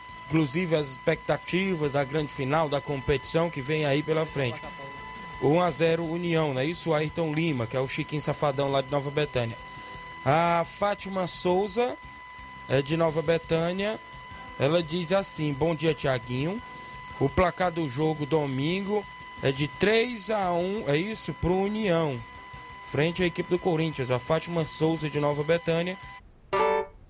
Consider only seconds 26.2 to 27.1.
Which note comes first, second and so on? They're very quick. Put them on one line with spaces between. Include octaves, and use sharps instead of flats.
G3 F#3 A4